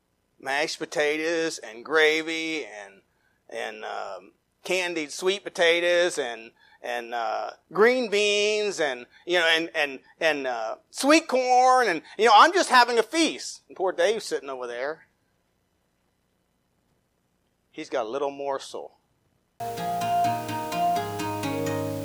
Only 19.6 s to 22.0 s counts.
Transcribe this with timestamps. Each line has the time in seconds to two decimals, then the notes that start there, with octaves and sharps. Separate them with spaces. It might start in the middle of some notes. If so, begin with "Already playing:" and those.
Already playing: A#2 G#3 F4
19.77 F3 G#4
20.01 A#2 F4
20.24 A#2 D#4
20.48 A#2 D#4
20.72 F3 F4
20.95 G#2 G#4
21.19 G#2 D#4
21.43 D#3 C#4
21.66 G#2 D#5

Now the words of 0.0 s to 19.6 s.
mashed potatoes and gravy and and um, candied sweet potatoes and and uh, green beans and you know and and and uh, sweet corn and you know I'm just having a feast. And poor Dave's sitting over there. He's got a little morsel